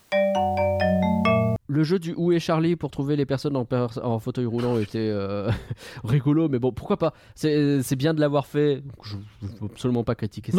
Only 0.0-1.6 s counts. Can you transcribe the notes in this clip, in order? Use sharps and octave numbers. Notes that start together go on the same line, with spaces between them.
G3 D5
F#2 F#5
F#2 D5
F#3 D#5
A3
A#2 E5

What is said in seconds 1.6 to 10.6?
Le jeu du Où est Charlie pour trouver les personnes en, fauteuil roulant était euh, rigolo, mais bon, pourquoi pas? C'est bien de l'avoir fait. Je ne veux absolument pas critiquer ça.